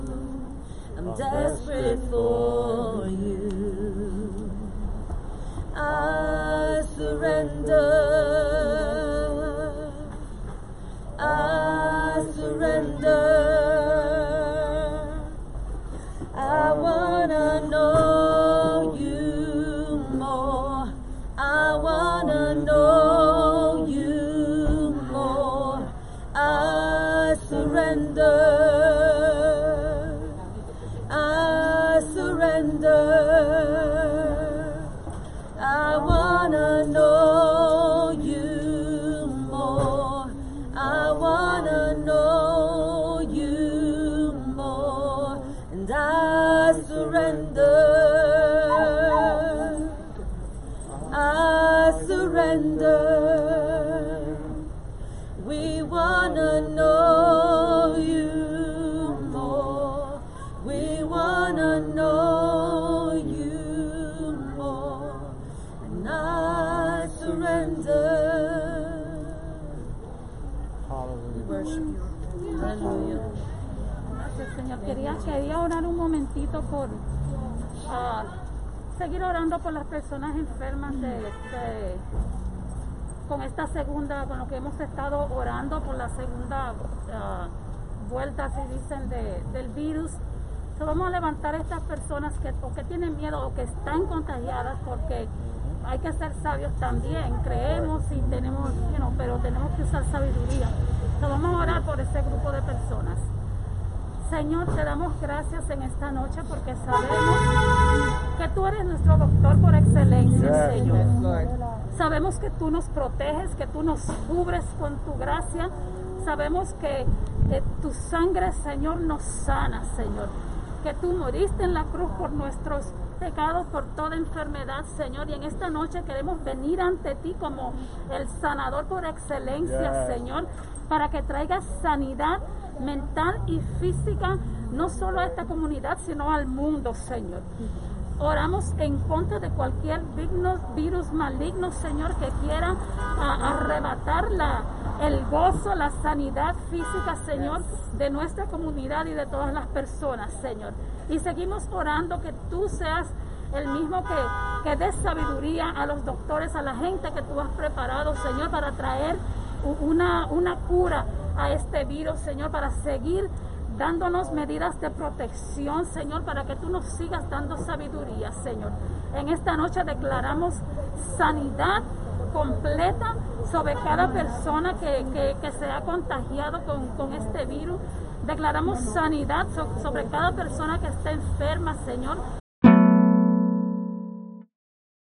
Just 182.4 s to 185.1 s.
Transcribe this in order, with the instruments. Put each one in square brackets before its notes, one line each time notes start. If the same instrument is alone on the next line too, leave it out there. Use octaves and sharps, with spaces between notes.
[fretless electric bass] F#3 A3 B3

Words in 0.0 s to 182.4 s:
desperate for you. I surrender. Quería, quería orar un momentito por ah, seguir orando por las personas enfermas de, de- con esta segunda, con lo que hemos estado orando por la segunda ah, vuelta, si dicen, de- del virus. So, vamos a levantar a estas personas que o que tienen miedo o que están contagiadas porque hay que ser sabios también. Creemos y tenemos, you know, pero tenemos que usar sabiduría. So, vamos a orar por ese grupo de personas. Señor, te damos gracias en esta noche porque sabemos que tú eres nuestro doctor por excelencia. Señor. Sabemos que tú nos proteges, que tú nos cubres con tu gracia. Sabemos que eh, tu sangre, Señor, nos sana, Señor. Que tú moriste en la cruz por nuestros pecados, por toda enfermedad, Señor. Y en esta noche queremos venir ante ti como el sanador por excelencia. Señor, para que traigas sanidad mental y física, no solo a esta comunidad, sino al mundo, Señor. Oramos en contra de cualquier virus, maligno, Señor, que quiera arrebatar la, el gozo, la sanidad física, Señor, de nuestra comunidad y de todas las personas, Señor. Y seguimos orando que tú seas el mismo que, que des sabiduría a los doctores, a la gente que tú has preparado, Señor, para traer una, una cura a este virus, Señor, para seguir dándonos medidas de protección, Señor, para que tú nos sigas dando sabiduría, Señor. En esta noche declaramos sanidad completa sobre cada persona que, que- se ha contagiado con, con este virus. Declaramos sanidad so- sobre cada persona que está enferma, Señor.